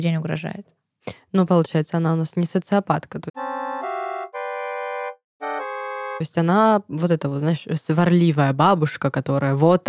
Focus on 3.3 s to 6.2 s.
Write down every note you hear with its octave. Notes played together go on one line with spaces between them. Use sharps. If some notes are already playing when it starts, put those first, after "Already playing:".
C4 C#4 A5
F#4 G4 E5 F5
B4 D5 G5 C6
D4 A4 D#5 F#5 G5
G#4 C5 C#6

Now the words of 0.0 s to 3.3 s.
день угрожает? Ну, получается, она у нас не социопатка. То